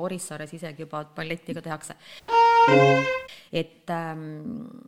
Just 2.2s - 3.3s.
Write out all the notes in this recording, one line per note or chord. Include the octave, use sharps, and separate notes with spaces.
A#4
C#3 C5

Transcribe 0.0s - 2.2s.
Orissaares isegi juba balletiga tehakse.